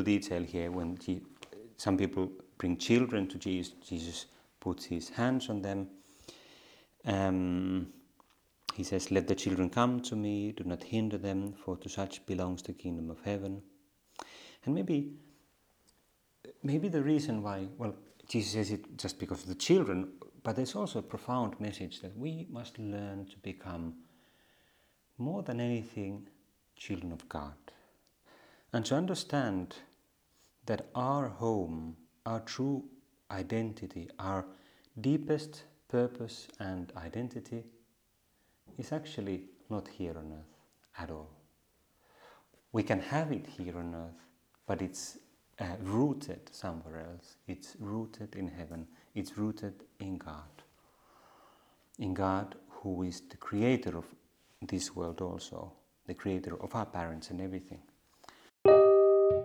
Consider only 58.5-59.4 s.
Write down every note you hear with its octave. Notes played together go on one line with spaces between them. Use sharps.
G4 D#5